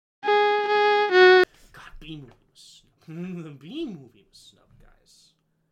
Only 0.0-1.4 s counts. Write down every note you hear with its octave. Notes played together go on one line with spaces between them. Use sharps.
G#4
G#4
F#4